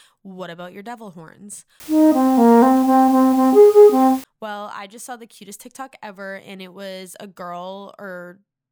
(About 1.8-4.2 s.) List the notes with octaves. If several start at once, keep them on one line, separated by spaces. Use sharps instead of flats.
D#4
C4
A#3
C4
C4
C4
C4
G#4
G#4
C4